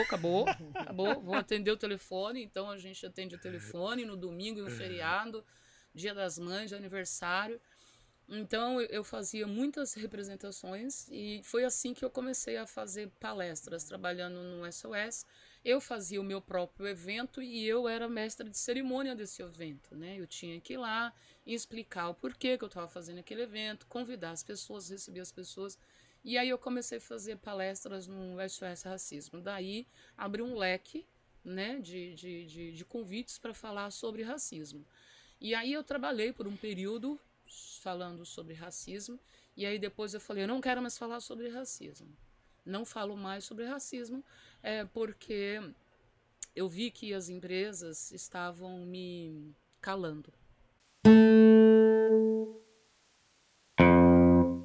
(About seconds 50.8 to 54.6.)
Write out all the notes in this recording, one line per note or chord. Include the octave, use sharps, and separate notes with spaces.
A3
F2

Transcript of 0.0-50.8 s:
acabou, acabou, vou atender o telefone. Então a gente atende o telefone no domingo, no feriado, dia das mães, aniversário. Então eu fazia muitas representações e foi assim que eu comecei a fazer palestras, trabalhando no SOS. Eu fazia o meu próprio evento e eu era mestra de cerimônia desse evento, né? Eu tinha que ir lá explicar o porquê que eu estava fazendo aquele evento, convidar as pessoas, receber as pessoas. E aí eu comecei a fazer palestras no SOS Racismo. Daí abri um leque né, de, de, de, de convites para falar sobre racismo. E aí eu trabalhei por um período falando sobre racismo. E aí depois eu falei, eu não quero mais falar sobre racismo. Não falo mais sobre racismo, é porque eu vi que as empresas estavam me calando.